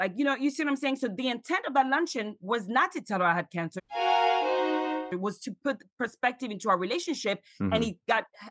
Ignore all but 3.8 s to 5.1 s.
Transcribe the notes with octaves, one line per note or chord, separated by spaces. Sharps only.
F#4 A#4 F5 G#5
D#4 F#4 C5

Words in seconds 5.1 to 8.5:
It was to put perspective into our relationship. Mm-hmm. And he got,